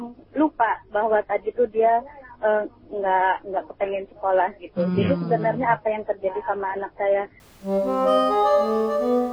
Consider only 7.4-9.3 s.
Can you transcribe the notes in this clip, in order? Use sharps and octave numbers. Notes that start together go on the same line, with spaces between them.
G3
C4
D#5
G#4
D5
A3
D5
B3